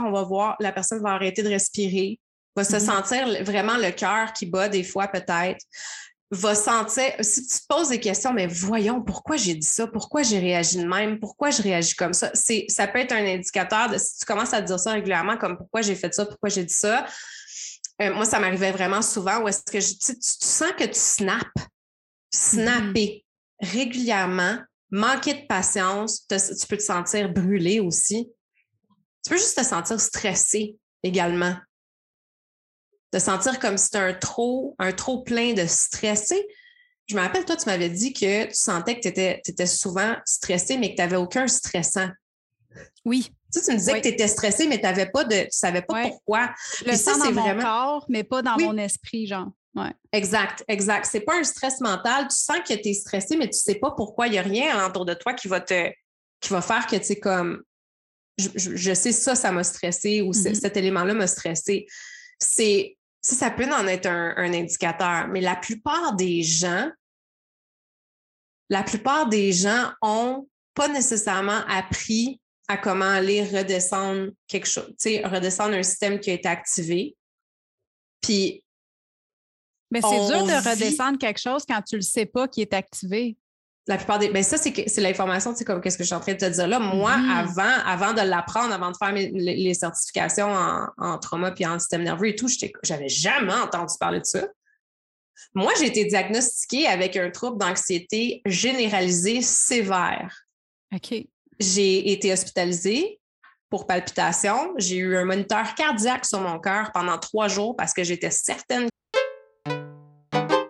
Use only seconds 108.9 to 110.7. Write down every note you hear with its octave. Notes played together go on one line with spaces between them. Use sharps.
A4 C5 C#5
D3 B4
D#3 G#3 D4 B4 F#5
D#4 G4 G#4 C5 A5 C6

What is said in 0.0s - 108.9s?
on va voir la personne va arrêter de respirer, va se mm-hmm. sentir vraiment le cœur qui bat des fois peut-être va sentir, si tu te poses des questions, mais voyons, pourquoi j'ai dit ça? Pourquoi j'ai réagi de même? Pourquoi je réagis comme ça? C'est, ça peut être un indicateur de si tu commences à dire ça régulièrement, comme pourquoi j'ai fait ça, pourquoi j'ai dit ça. Euh, moi, ça m'arrivait vraiment souvent où est-ce que je, tu, tu, sens que tu snaps, snapper mm-hmm. régulièrement manquer de patience, tu peux te sentir brûlé aussi. Tu peux juste te sentir stressé également. Te sentir comme si c'était un trop, un trop plein de stress. je me rappelle, toi, tu m'avais dit que tu sentais que tu étais, souvent stressé, mais que tu n'avais aucun stressant. Oui. Tu, tu me disais que tu étais stressé, mais tu pas de, tu savais pas pourquoi. Le ça, c'est dans mon corps, mais pas dans mon esprit, genre. Ouais. Exact, exact. C'est pas un stress mental. Tu sens que tu es stressé, mais tu sais pas pourquoi. Il y a rien autour de toi qui va te, qui va faire que tu sais comme, je, sais ça, ça m'a stressé ou mm-hmm. cet élément-là m'a stressé. C'est, ça, ça peut en être un, un, indicateur. Mais la plupart des gens, la plupart des gens ont pas nécessairement appris à comment aller redescendre quelque chose, tu sais, redescendre un système qui a été activé. Puis mais c'est dur de redescendre quelque chose quand tu le sais pas qui est activé. La plupart des. Ben ça, c'est l'information, c'est comme qu'est-ce que je suis en train de te dire là. Moi, avant, avant de l'apprendre, avant de faire les, certifications en, en, trauma puis en système nerveux et tout, j'avais jamais entendu parler de ça. Moi, j'ai été diagnostiquée avec un trouble d'anxiété généralisé sévère. OK. J'ai été hospitalisée pour palpitation. J'ai eu un moniteur cardiaque sur mon cœur pendant trois jours parce que j'étais certaine